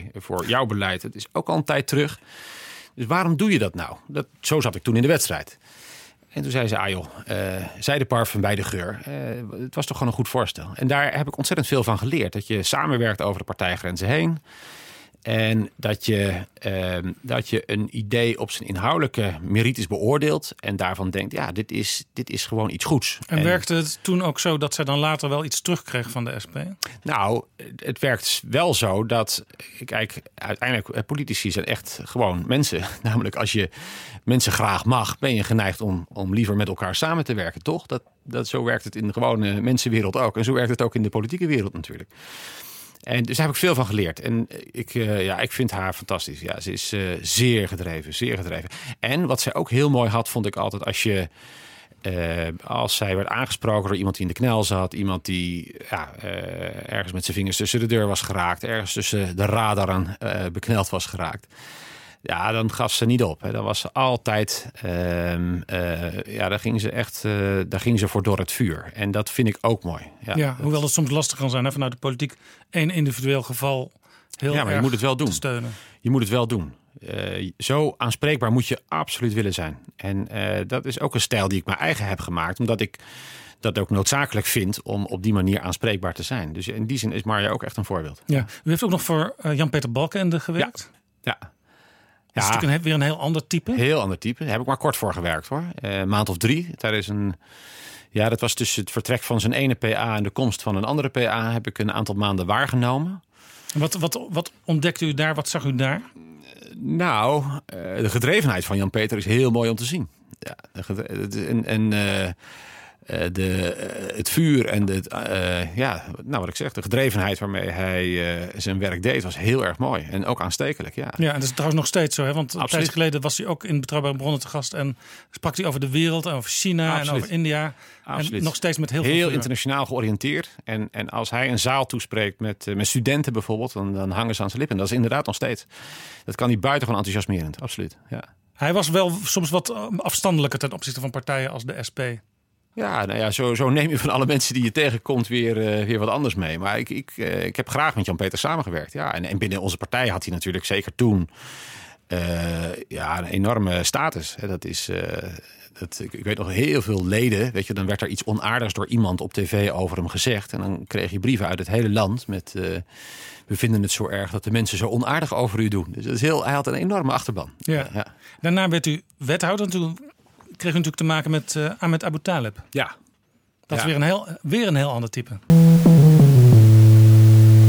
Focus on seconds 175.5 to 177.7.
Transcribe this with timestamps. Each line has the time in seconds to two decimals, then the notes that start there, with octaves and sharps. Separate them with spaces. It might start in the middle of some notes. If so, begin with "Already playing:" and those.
Already playing: E3
175.86 E3
175.98 C#3
176.03 D#3
176.19 C#3
176.35 B2
176.52 A2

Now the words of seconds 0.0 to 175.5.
voor jouw beleid, het is ook al een tijd terug. Dus waarom doe je dat nou? Dat, zo zat ik toen in de wedstrijd. En toen zei ze, ah joh, uh, zij de parfum bij de geur. Uh, het was toch gewoon een goed voorstel. En daar heb ik ontzettend veel van geleerd. Dat je samenwerkt over de partijgrenzen heen. En dat je, uh, dat je een idee op zijn inhoudelijke merites beoordeelt. En daarvan denkt, ja, dit is, dit is gewoon iets goeds. En, en werkte het toen ook zo dat zij dan later wel iets terugkreeg van de SP? Nou, het werkt wel zo dat, kijk, uiteindelijk, politici zijn echt gewoon mensen. Namelijk, als je mensen graag mag, ben je geneigd om, om liever met elkaar samen te werken, toch? Dat, dat, zo werkt het in de gewone mensenwereld ook. En zo werkt het ook in de politieke wereld natuurlijk. En dus daar heb ik veel van geleerd. En ik, uh, ja, ik vind haar fantastisch. Ja, ze is uh, zeer gedreven, zeer gedreven. En wat zij ook heel mooi had, vond ik altijd als je. Uh, als zij werd aangesproken door iemand die in de knel zat, iemand die ja, ergens met zijn vingers tussen de deur was geraakt, ergens tussen de radaren bekneld was geraakt ja, dan gaf ze niet op. Hè. Dan was ze altijd, uh, uh, ja, daar ging ze echt, uh, daar ging ze voor door het vuur. En dat vind ik ook mooi. Ja, ja hoewel het soms lastig kan zijn hè, vanuit de politiek, één individueel geval heel ja, maar je moet het wel doen. steunen. Je moet het wel doen. Uh, zo aanspreekbaar moet je absoluut willen zijn. En dat is ook een stijl die ik mijn eigen heb gemaakt, omdat ik dat ook noodzakelijk vind om op die manier aanspreekbaar te zijn. Dus in die zin is Marja ook echt een voorbeeld. Ja, u heeft ook nog voor Jan-Peter Balkenende gewerkt. Ja. ja. Ja, is natuurlijk weer een heel ander type. Heel ander type. Daar heb ik maar kort voor gewerkt hoor. Uh, een maand of drie. Tijdens een. Ja, dat was tussen het vertrek van zijn ene PA en de komst van een andere PA. Heb ik een aantal maanden waargenomen. Wat, wat, wat ontdekte u daar? Wat zag u daar? Nou, uh, de gedrevenheid van Jan-Peter is heel mooi om te zien. Ja, en, en uh, eh, de, eh, het vuur en de, eh, ja, nou wat ik zeg, de gedrevenheid waarmee hij eh, zijn werk deed, was heel erg mooi. En ook aanstekelijk, ja. Ja, en dat is trouwens nog steeds zo. Hè? Want een tijd geleden was hij ook in Betrouwbare Bronnen te gast. En sprak hij over de wereld, en over China en over India. Absoluut. En nog steeds met heel, veel heel vuur. internationaal georiënteerd. En, en als hij een zaal toespreekt met, eh, met studenten bijvoorbeeld, dan, dan hangen ze aan zijn lippen. Dat is inderdaad nog steeds. Dat kan hij buitengewoon enthousiasmerend, absoluut. Ja. Hij was wel soms wat eh, afstandelijker ten opzichte van partijen als de SP. Ja, nou ja, zo, zo neem je van alle mensen die je tegenkomt weer, eh, weer wat anders mee. Maar ik, ik, eh, ik heb graag met Jan-Peter samengewerkt. Ja, en, en binnen onze partij had hij natuurlijk zeker toen eh, ja, een enorme status. Hè. Dat is, dat, ik, ik weet nog heel veel leden. Weet je, dan werd er iets onaardigs door iemand op tv over hem gezegd. En dan kreeg je brieven uit het hele land met... we vinden het zo erg dat de mensen zo onaardig over u doen. Dus dat is heel, hij had een enorme achterban. Ja. Daarna werd u wethouder. En toen kreeg u natuurlijk te maken met eh, Ahmed Abu Talib. Ja. Dat is weer een, heel, weer een heel ander type.